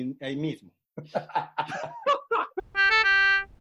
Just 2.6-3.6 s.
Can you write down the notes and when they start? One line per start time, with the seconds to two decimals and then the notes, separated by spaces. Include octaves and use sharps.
2.76 G4
2.90 A4
3.04 G4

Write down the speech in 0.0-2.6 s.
ahí mismo.